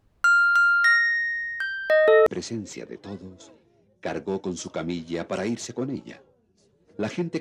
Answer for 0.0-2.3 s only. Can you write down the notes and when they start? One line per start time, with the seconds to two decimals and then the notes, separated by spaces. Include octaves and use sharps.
0.24 F6
0.56 F6
0.84 A#6
1.60 G6
1.90 D#5
2.08 A4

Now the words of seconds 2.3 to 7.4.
presencia de todos, cargó con su camilla para irse con ella. La gente